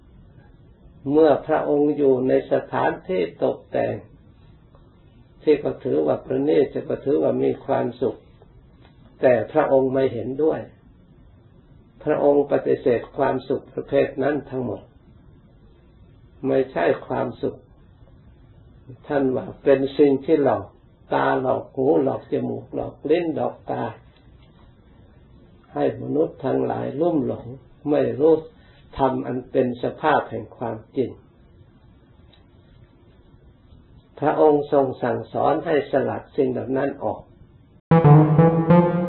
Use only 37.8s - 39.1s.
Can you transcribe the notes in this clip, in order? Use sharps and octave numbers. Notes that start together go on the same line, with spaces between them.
E3
D3
D#3
E3
F3